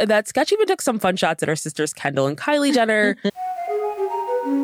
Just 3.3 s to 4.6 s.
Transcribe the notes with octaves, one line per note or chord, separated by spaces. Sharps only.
F#5
F5
G#4
G#5
G4
A#5
B4
C#4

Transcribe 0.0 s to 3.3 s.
And that sketch even took some fun shots at her sisters Kendall and Kylie Jenner